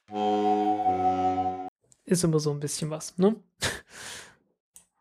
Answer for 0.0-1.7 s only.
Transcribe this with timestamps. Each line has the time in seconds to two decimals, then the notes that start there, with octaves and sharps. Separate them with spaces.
0.11 G#2 F#5
0.86 F#2